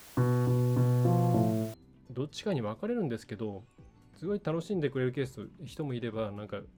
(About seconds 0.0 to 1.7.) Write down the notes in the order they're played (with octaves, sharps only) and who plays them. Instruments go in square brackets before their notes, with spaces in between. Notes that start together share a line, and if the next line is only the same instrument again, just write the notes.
[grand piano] B2
B2
B2
F3
A2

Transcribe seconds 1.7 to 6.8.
どっちかに分かれるんですけどすごい楽しんでくれるケース人もいればなんか、